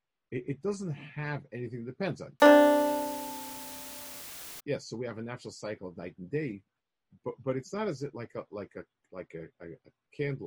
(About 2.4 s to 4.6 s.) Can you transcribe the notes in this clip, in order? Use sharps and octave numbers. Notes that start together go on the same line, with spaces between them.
C3 D4